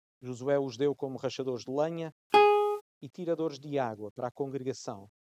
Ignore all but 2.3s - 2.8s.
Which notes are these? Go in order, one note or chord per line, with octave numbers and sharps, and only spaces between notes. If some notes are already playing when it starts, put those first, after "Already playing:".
G#4